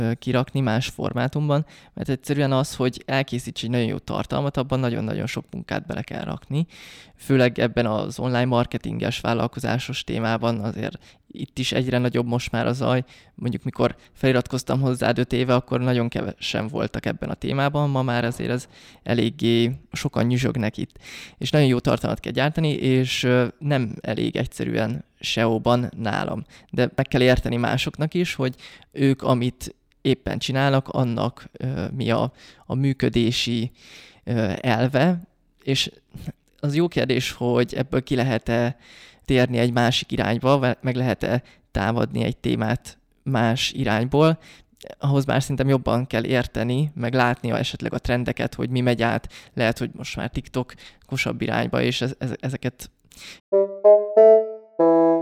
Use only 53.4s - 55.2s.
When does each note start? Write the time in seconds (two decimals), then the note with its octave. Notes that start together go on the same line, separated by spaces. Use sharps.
53.52 G3
53.84 G#3
54.17 A3
54.79 E3